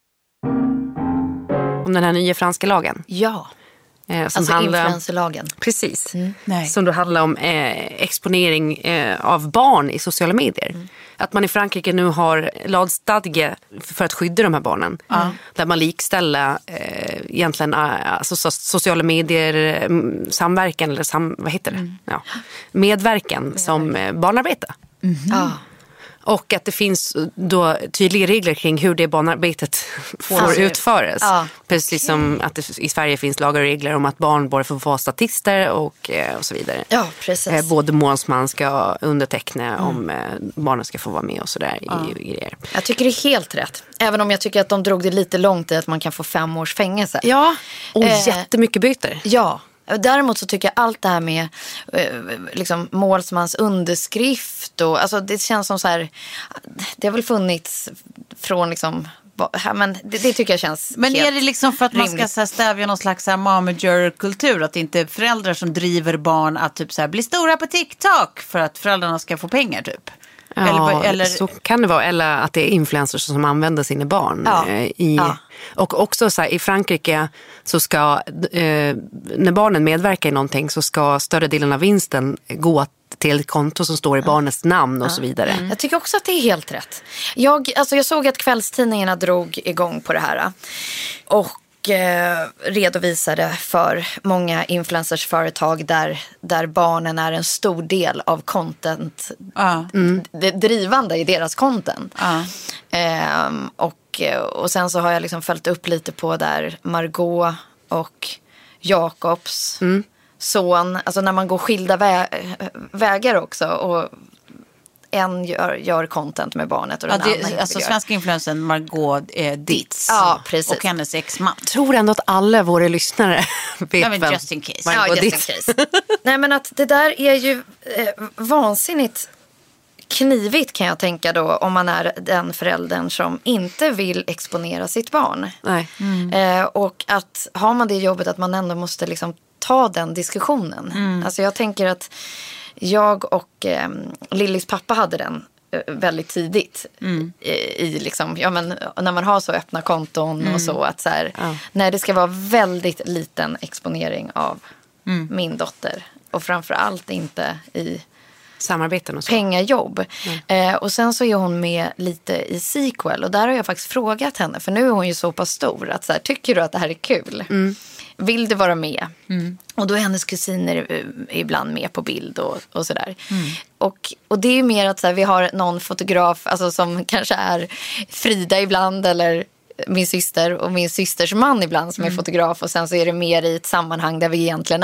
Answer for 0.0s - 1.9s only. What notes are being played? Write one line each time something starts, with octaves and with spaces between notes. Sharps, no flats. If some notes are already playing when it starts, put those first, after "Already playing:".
C2 C3 D#3 A#3
F#1 F2 D#3
C#3 F#3 C#4 G#4 C5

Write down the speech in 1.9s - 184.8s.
om den här nya franska lagen? Ja, Eh, som alltså handlar- influencerlagen. Precis. Nej. Som då handlar om eh, exponering eh, av barn i sociala medier. Att man i Frankrike nu har lagstadge för att skydda de här barnen. Där man likställer eh, egentligen eh, alltså, so- sociala medier, mm, samverkan eller sam, vad heter det? Ja. Medverkan som eh, barnarbete. Ja. Och att det finns då tydliga regler kring hur det barnarbetet får Alltså, utföras. ja. Precis som att det i Sverige finns lagar och regler om att barn bara får vara statister och, eh, och så vidare. Ja, precis. Eh, Både målsman ska underteckna om eh, barnen ska få vara med och sådär i, i grejer. Jag tycker det är helt rätt. Även om jag tycker att de drog det lite långt i att man kan få fem års fängelse. Ja, och Eh, jättemycket byter. Ja. Däremot så tycker jag allt det här med eh, liksom, målsmans underskrift och alltså det känns som så här. Det har väl funnits från liksom. ja, Men det, det tycker jag känns Men helt är det liksom för att man ska rimligt. så stävja någon slags momager-kultur? Att det inte är föräldrar som driver barn att typ så bli stora på TikTok för att föräldrarna ska få pengar typ? Ja, eller, eller, så kan det vara. Eller att det är influencers som använder sina barn. Ja. eh, I, Ja. Och också så här, i Frankrike så ska, eh, när barnen medverkar i någonting så ska större delen av vinsten gå till ett konto som står i barnets namn och så vidare. Jag tycker också att det är helt rätt. Jag, alltså jag såg att kvällstidningarna drog igång på det här. Och eh, redovisade för många influencersföretag där, där barnen är en stor del av content. Ja. Det drivande i deras content. Ja. Ehm, och, eh, och sen så har jag liksom följt upp lite på där Margot och Jakobs son. Alltså när man går skilda vä- vägar också. Och en gör, gör content med barnet och Ja, den andra det, inte alltså gör. svenska influensen Margot eh, Ditz. Ja, precis. Och hennes exman. Jag tror ändå att alla våra lyssnare vet Ja, men vem just in case. Margot Ja, just case. Nej men att det där är ju eh, vansinnigt knivigt kan jag tänka då om man är den föräldern som inte vill exponera sitt barn. Nej. Eh, och att har man det jobbet att man ändå måste liksom ta den diskussionen. Alltså jag tänker att jag och eh, Lillis pappa hade den eh, väldigt tidigt. I, i liksom, ja, men, när man har så öppna konton och så. att så här, Nej, det ska vara väldigt liten exponering av min dotter. Och framför allt inte i Samarbeten och så. pengajobb. Eh, och sen så är hon med lite i sequel. Och där har jag faktiskt frågat henne. För nu är hon ju så pass stor. att så här, Tycker du att det här är kul? Vill du vara med? Och då är hennes kusiner eh, ibland med på bild och, och sådär. Och, och det är ju mer att så här, vi har någon fotograf alltså, som kanske är Frida ibland. Eller min syster och min systers man ibland som är fotograf. Och sen så är det mer i ett sammanhang där vi egentligen